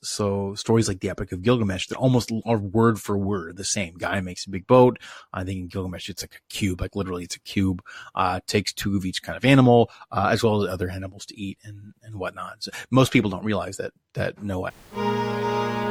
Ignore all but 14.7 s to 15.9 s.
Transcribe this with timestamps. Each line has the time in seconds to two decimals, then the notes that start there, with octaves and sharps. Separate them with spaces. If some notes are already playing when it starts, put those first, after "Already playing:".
14.92 A#2 G#3 A#4
15.38 A#4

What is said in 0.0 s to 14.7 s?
So stories like the Epic of Gilgamesh that almost are word for word the same. Guy makes a big boat. I think in Gilgamesh it's like a cube, like literally it's a cube. Uh, takes two of each kind of animal, uh, as well as other animals to eat and and whatnot. So most people don't realize that that Noah